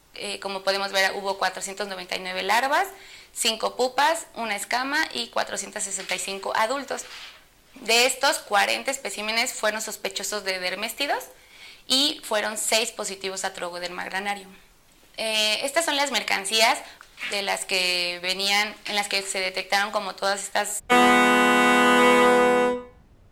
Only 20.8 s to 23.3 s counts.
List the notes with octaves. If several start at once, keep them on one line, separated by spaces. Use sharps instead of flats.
F3 G#3 B3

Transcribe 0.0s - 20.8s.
eh, como podemos ver hubo 499 larvas, 5 pupas, una escama y 465 adultos. De estos, 40 especímenes fueron sospechosos de dermestidos, y fueron seis positivos a Trogoderma granarium. Eh, estas son las mercancías de las que venían, en las que se detectaron como todos